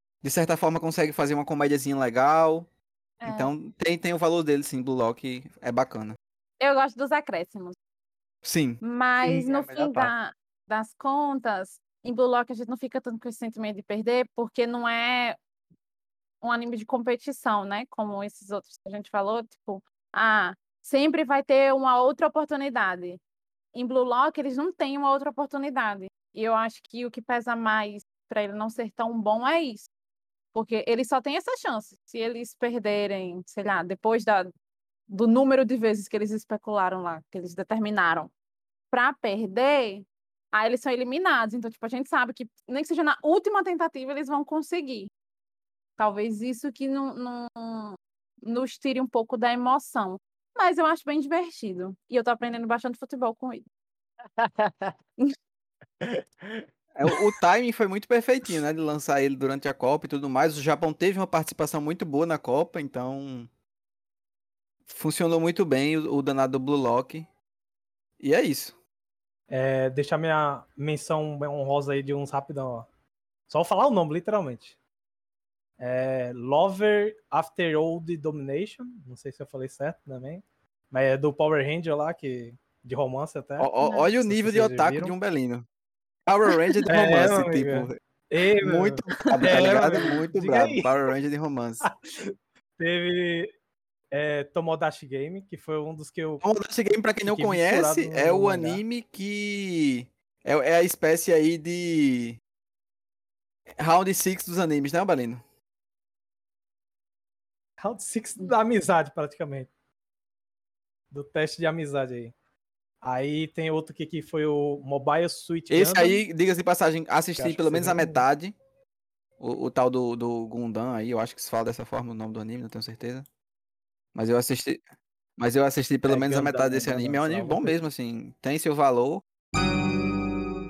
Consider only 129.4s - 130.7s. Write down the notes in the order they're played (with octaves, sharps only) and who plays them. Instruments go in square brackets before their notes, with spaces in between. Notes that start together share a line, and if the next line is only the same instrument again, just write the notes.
[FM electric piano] G1 E3 G4 [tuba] G2 [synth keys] F#3 D#6 D7